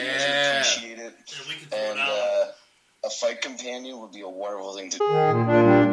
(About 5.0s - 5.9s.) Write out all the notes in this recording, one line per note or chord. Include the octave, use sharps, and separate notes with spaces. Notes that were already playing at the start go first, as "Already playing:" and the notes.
Already playing: G#4
D#3
A#2
A#2 D4
G3 D4